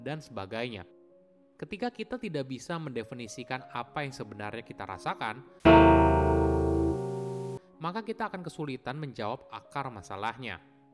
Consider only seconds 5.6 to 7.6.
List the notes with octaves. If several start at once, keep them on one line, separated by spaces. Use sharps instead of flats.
D#2 C3 F#3 A#3 E4 A4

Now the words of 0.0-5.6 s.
dan sebagainya. Ketika kita tidak bisa mendefinisikan apa yang sebenarnya kita rasakan,